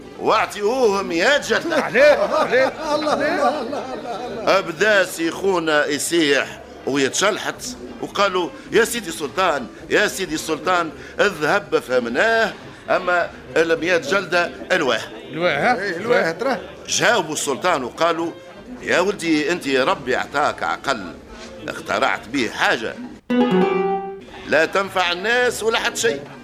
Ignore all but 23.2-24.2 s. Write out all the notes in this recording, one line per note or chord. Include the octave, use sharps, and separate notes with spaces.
B3
G#4
F#3
G4